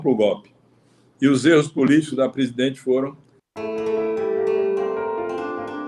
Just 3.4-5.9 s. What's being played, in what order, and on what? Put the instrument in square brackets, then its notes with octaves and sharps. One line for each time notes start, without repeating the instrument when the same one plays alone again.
[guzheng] A3 [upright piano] E4
[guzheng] A#3 [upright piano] E4
[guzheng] A3
[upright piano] E4
[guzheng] G3 [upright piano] E4
[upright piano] A#3
[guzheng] A3
[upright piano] G3
[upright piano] A#3 [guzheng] C4
[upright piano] A#4
F4
[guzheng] C4
[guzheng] D4 [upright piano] F4
[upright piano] A#3
[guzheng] D4